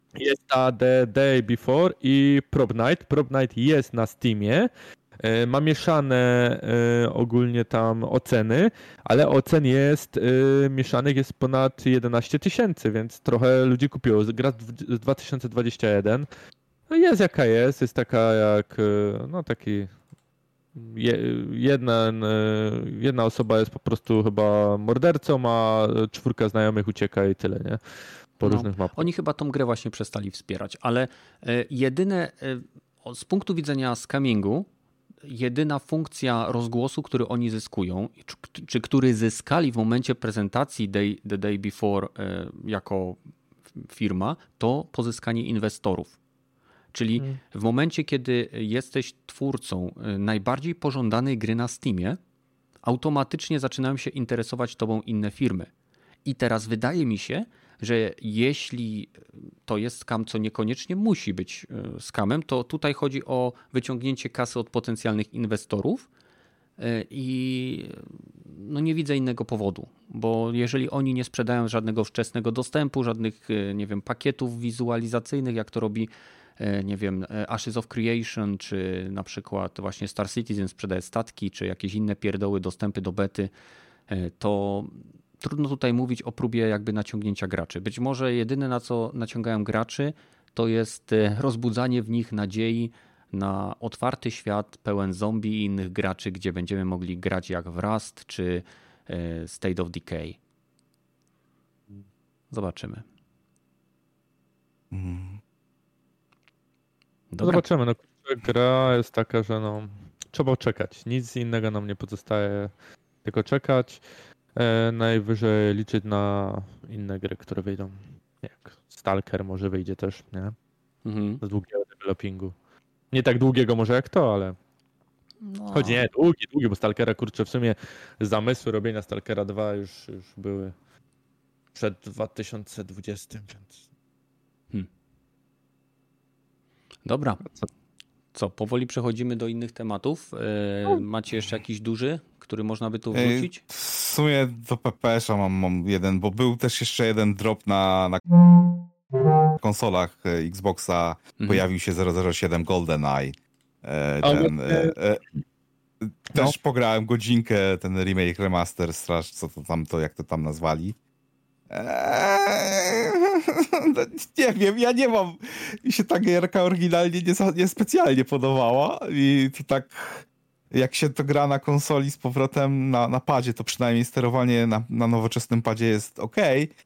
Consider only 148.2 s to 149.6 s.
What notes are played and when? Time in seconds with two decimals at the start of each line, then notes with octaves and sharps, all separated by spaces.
148.28 F3
149.13 C3
149.23 D#3